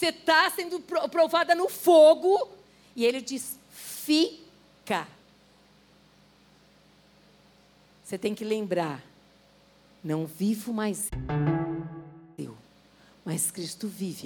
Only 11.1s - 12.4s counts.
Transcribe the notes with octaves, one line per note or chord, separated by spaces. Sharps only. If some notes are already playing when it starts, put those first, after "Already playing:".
C3
D3
E3